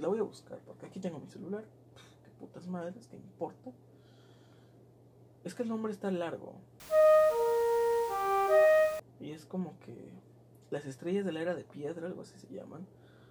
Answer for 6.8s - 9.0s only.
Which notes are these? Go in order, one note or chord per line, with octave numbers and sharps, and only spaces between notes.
D#5
A#4
G4
D#5